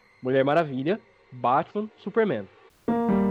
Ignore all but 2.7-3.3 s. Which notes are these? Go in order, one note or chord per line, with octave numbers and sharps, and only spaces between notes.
A#3
G3